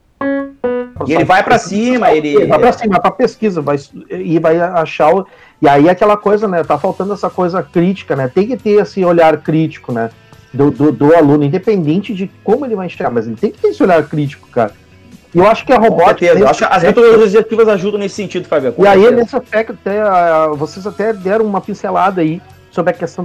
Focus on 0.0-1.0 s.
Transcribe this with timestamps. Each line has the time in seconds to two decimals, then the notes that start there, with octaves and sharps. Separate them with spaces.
0.21 C#4
0.64 B3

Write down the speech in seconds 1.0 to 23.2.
E ele vai para cima, ele... ele vai para cima, para pesquisa, vai, e vai achar o... E aí aquela coisa, né? Tá faltando essa coisa crítica, né? Tem que ter esse olhar crítico, né? Do, do, do aluno, independente de como ele vai enxergar, mas ele tem que ter esse olhar crítico, cara. E eu acho que a robótica. Eu acho as metodologias ativas ajudam nesse sentido, Fábio. E aí, nesse aspecto, até, uh, vocês até deram uma pincelada aí sobre a questão